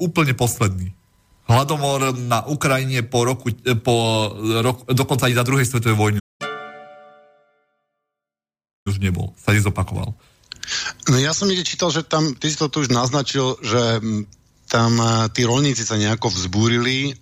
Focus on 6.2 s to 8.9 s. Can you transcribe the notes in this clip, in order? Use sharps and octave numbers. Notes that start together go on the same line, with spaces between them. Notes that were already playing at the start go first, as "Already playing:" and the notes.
D5 F5 F#5